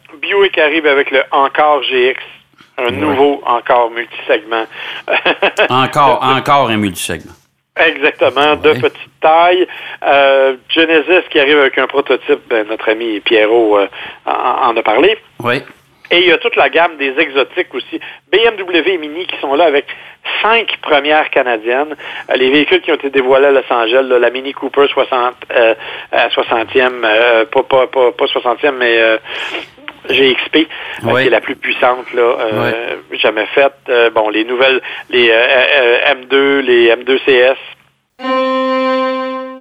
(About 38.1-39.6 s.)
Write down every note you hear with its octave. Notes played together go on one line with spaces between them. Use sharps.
C4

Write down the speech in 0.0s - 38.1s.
Buick arrive avec le Encore GX. Un nouveau encore multisegment. encore, encore un multisegment. Exactement, de petite taille. Euh, Genesis qui arrive avec un prototype, ben, notre ami Pierrot euh, en, a parlé. Oui. Et il y a toute la gamme des exotiques aussi. BMW et Mini qui sont là avec cinq premières canadiennes. Euh, les véhicules qui ont été dévoilés à Los Angeles, la Mini Cooper 60, euh, 60e, euh, pas, pas, pas, 60e, mais euh, GXP, qui est la plus puissante là, jamais faite. bon, les nouvelles, les M2, les M2 CS,